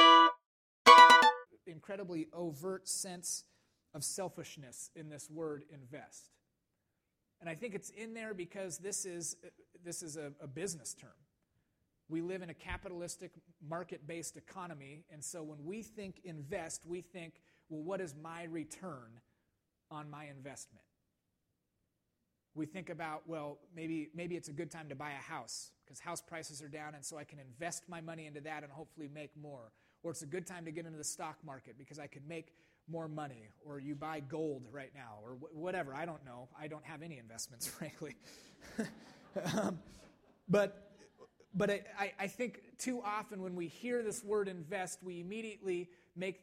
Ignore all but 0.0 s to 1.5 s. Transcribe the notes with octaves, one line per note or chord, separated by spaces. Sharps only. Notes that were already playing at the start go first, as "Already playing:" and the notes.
Already playing: E4 B4 D5
E4 B4 D5 C#6
B5
B5
A5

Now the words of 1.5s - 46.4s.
incredibly overt sense of selfishness in this word invest. And I think it's in there because this is, this is a, a business term. We live in a capitalistic, market based economy, and so when we think invest, we think, well, what is my return on my investment? We think about, well, maybe, maybe it's a good time to buy a house because house prices are down, and so I can invest my money into that and hopefully make more. Or it's a good time to get into the stock market because I could make more money. Or you buy gold right now, or wh- whatever. I don't know. I don't have any investments, frankly. um, but but I, I, think too often when we hear this word invest, we immediately make